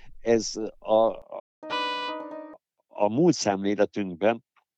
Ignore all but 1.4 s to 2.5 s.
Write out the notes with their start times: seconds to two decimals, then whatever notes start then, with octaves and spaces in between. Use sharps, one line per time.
1.63 D#4
1.70 D4 B4
2.08 D#4
2.20 D4
2.31 D#4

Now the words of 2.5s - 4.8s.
a múlt szemléletünkben,